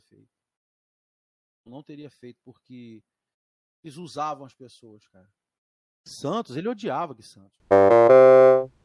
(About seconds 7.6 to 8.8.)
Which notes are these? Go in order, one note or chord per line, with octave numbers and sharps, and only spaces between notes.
G2
A#2
C3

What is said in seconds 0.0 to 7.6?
feito. Eu não teria feito porque eles usavam as pessoas, cara. Santos, ele odiava Gui Santos.